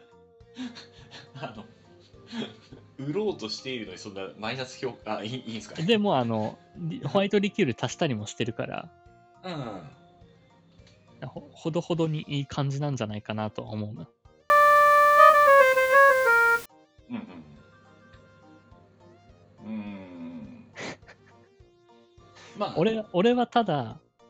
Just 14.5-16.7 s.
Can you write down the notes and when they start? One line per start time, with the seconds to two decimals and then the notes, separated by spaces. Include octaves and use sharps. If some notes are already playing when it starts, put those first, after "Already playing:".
Already playing: D5
15.18 D#5
15.33 D5
15.46 C#5
15.60 C5
15.76 C5
15.93 C#5
16.09 C5
16.25 A#4